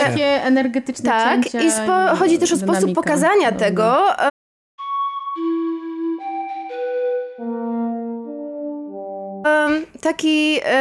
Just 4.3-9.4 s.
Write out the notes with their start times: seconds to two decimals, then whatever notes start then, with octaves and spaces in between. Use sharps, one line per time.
4.79 C#6
5.36 E4
6.20 G5
6.49 G5
6.69 B4
7.39 A#3
8.26 D4
8.88 G3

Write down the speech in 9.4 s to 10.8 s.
um, taki